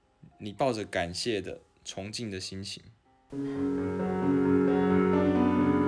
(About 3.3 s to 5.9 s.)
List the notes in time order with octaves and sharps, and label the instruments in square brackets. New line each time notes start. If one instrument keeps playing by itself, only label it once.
[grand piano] C#3
F#2
F#2
F#3
C#3
F#2
F#3
F#2
D4
B3
C#3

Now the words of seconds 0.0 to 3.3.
你抱着感谢的崇敬的心情，